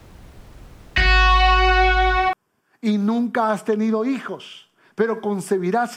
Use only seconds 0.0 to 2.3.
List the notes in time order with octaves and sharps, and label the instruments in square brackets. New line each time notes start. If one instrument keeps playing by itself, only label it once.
[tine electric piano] G#1 [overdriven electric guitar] F#4